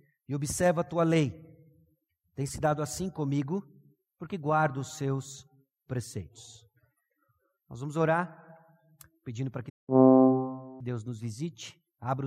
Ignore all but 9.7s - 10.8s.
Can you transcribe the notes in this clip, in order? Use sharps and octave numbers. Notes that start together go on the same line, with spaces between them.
C3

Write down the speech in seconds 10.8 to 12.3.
Deus nos visite, abra